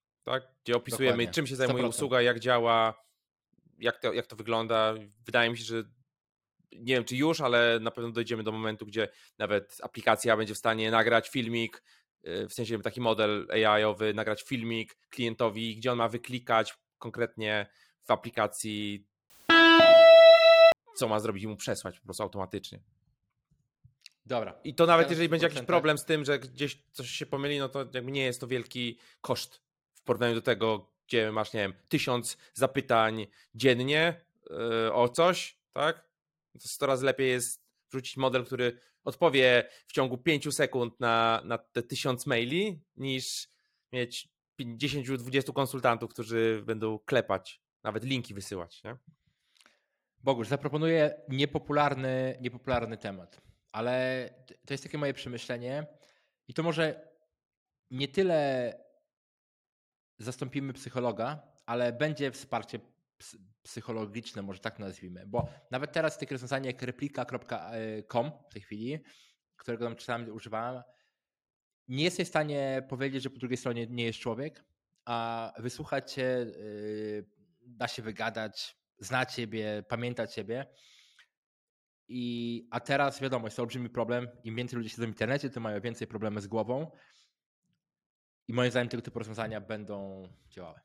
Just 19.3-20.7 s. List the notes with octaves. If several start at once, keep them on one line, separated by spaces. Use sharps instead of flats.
E4
E5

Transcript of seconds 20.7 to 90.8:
co ma zrobić i mu przesłać po prostu automatycznie. Dobra. I to nawet jeżeli będzie jakiś problem z tym, że gdzieś coś się pomyli, no to jakby nie jest to wielki koszt w porównaniu do tego, gdzie masz, nie wiem, tysiąc zapytań dziennie yy, o coś, tak? To 100 razy lepiej jest wrzucić model, który odpowie w ciągu 5 sekund na, na te 1000 maili, niż mieć 10-20 konsultantów, którzy będą klepać, nawet linki wysyłać. Nie? Bogusz, zaproponuję niepopularny, niepopularny temat, ale to jest takie moje przemyślenie i to może nie tyle zastąpimy psychologa, ale będzie wsparcie psychologiczne, może tak nazwijmy, bo nawet teraz takie rozwiązanie jak replika.com w tej chwili, którego tam czasami używałem, nie jesteś w stanie powiedzieć, że po drugiej stronie nie jest człowiek, a wysłuchać cię, yy, da się wygadać, zna ciebie, pamięta ciebie. I, a teraz wiadomo, jest to olbrzymi problem. Im więcej ludzi siedzą w internecie, tym mają więcej problemy z głową. I moim zdaniem tego typu rozwiązania będą działały.